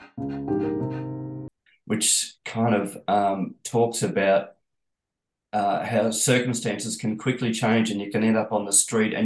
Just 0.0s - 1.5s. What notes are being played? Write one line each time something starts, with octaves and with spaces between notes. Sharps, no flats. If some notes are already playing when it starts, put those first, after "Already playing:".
C#2 C#3
A#1 G#2 D#3 G4
A#4
C3 D#3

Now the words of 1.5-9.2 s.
which kind of um, talks about uh, how circumstances can quickly change and you can end up on the street and